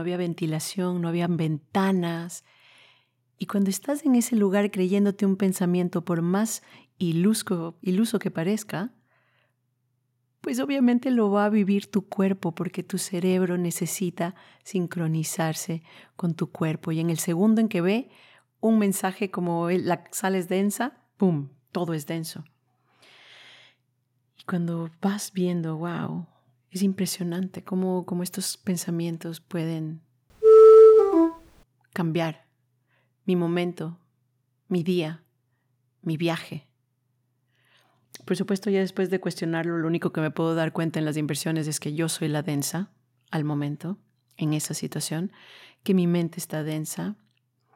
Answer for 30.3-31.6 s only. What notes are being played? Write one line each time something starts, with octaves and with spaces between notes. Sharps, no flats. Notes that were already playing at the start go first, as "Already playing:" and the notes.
A4
G4
E4